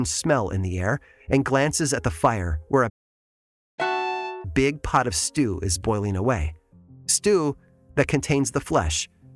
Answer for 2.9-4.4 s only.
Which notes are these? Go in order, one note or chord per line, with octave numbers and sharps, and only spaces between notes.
F#4 E5 A5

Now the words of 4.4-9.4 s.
big pot of stew is boiling away. Stew that contains the flesh